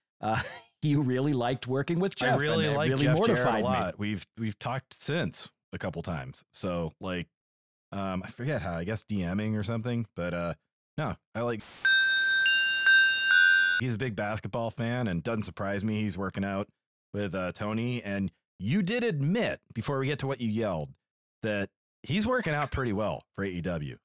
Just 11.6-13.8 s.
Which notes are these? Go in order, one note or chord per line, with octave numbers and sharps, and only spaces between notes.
G6
F7
G6
F#6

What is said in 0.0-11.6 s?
Uh, you really liked working with Jeff. I really and it like really Jeff Jarrett a mortified me. lot. We've we've talked since a couple times. So like, um, I forget how. I guess DMing or something. But uh, no, I like.